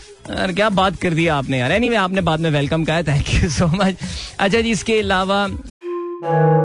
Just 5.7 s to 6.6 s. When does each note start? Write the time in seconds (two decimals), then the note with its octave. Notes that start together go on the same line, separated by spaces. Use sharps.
5.82 F4
6.22 D#3 E3 C#5